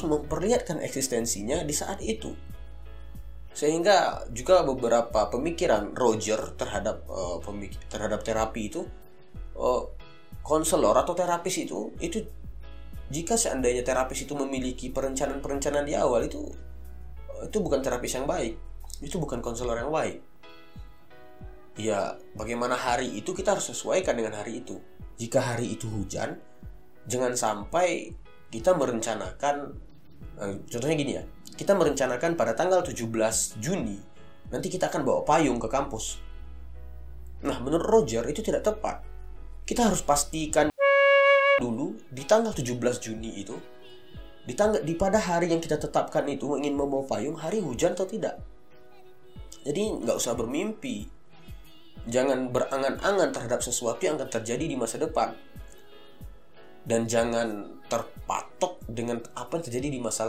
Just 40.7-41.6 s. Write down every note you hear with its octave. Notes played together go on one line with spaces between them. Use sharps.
C#5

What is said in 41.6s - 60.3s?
dulu di tanggal 17 Juni itu di tanggal di pada hari yang kita tetapkan itu ingin membawa payung hari hujan atau tidak. Jadi nggak usah bermimpi. Jangan berangan-angan terhadap sesuatu yang akan terjadi di masa depan. Dan jangan terpatok dengan apa yang terjadi di masa